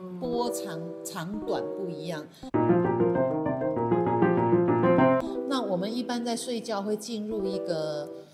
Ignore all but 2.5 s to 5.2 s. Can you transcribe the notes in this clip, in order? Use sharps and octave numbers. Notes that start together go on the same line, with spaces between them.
A#2 D#4
F3 F4
A#2 G4
F3 A#4
C3 C5
D#3
C3 D5
D#3 C5
A#2 A#4
F3 G#4
A#2 G#4
F3 G4
A#2
F3
A#2 D4
F3 C4
C3 C4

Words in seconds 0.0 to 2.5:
波长长短不一样。